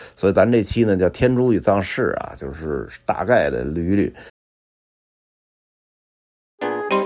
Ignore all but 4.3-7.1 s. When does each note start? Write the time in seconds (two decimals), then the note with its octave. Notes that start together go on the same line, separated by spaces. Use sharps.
6.61 A#2 B3 D4 G#4
6.91 G3 C4 D#4 G4 B5 C6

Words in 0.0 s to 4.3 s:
所以咱这期呢叫《天珠与藏饰》啊，就是大概的捋一捋